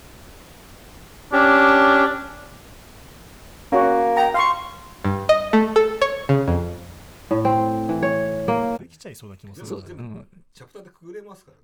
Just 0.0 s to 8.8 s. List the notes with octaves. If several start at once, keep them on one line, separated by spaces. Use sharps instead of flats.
C#4 D4 G4
A#3 C#4 F#4
G5 A#5
F5 C6 C#6
G2
D#5
A3
A4
C#5
C#3
F2
A2
C4
E3
C#5
A#3